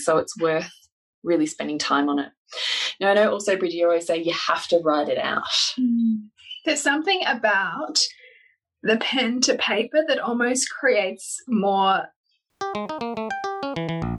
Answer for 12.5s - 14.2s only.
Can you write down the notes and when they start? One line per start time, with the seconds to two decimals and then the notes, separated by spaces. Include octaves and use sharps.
12.61 G4
12.75 G#3
12.89 D#4
13.01 A#3
13.17 A3
13.30 G5
13.44 G4
13.63 C#4
13.76 E3
13.89 E3
14.02 A#1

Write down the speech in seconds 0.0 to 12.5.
So it's worth really spending time on it. Now, I know also, Bridget, you always say you have to write it out. Mm. There's something about the pen to paper that almost creates more